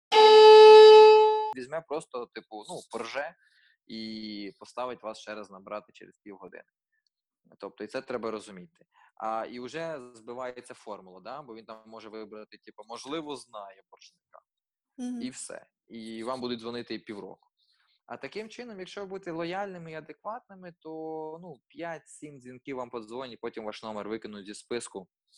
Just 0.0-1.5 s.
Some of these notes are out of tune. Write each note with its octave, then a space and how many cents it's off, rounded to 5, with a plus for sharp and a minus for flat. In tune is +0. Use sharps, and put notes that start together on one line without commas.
A4 -35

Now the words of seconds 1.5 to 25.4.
візьме просто, типу, ну, порже і поставить вас ще раз набрати через півгодини. Тобто, і це треба розуміти. А і вже збивається формула, да? бо він там може вибрати, типу, можливо, знає боржника І все. І вам будуть дзвонити півроку. А таким чином, якщо ви будете лояльними і адекватними, то ну, 5-7 дзвінків вам подзвонять, потім ваш номер викинуть зі списку.